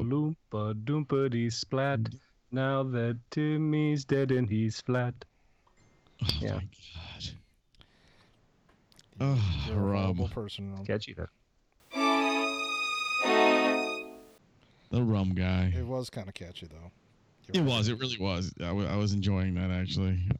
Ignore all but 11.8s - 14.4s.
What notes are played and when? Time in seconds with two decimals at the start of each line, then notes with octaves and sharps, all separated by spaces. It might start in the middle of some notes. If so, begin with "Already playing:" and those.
11.94 C#4 E4 A4 D6
12.26 D#6
13.21 A3 C4 D#4 F#4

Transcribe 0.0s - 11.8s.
loompa doompity splat. Now that Timmy's dead and he's flat. Oh Yeah. my god. Oh, You're a horrible person. Rum. Catchy though.